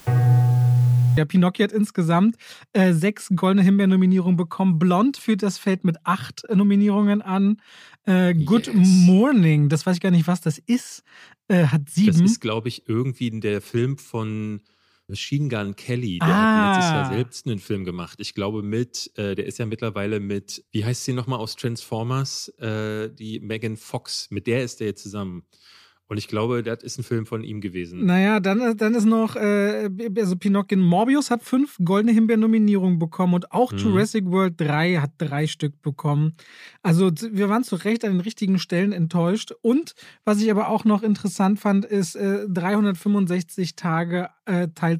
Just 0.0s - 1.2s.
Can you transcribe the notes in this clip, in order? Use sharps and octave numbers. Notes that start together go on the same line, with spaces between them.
B2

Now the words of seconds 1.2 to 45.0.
ja. Pinocchio hat insgesamt äh, sechs goldene Himbeer-Nominierungen bekommen. Blond führt das Feld mit acht Nominierungen an. Äh, Good yes. Morning, das weiß ich gar nicht, was das ist, äh, hat sieben. Das ist, glaube ich, irgendwie der Film von Machine Gun Kelly, der ah. hat letztes Jahr selbst einen Film gemacht. Ich glaube mit, äh, der ist ja mittlerweile mit, wie heißt sie nochmal aus Transformers, äh, die Megan Fox, mit der ist der jetzt zusammen. Und ich glaube, das ist ein Film von ihm gewesen. Naja, dann, dann ist noch, äh, also Pinocchio Morbius hat fünf goldene Himbeer-Nominierungen bekommen und auch mhm. Jurassic World 3 hat drei Stück bekommen. Also wir waren zu Recht an den richtigen Stellen enttäuscht. Und was ich aber auch noch interessant fand, ist äh, 365 Tage äh, Teil